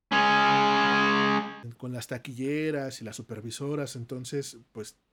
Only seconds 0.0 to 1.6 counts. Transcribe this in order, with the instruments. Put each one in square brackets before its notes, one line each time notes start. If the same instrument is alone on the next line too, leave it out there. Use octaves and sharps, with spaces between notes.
[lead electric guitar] G#3 C#4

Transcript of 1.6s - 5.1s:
Con las taquilleras y las supervisoras, entonces, pues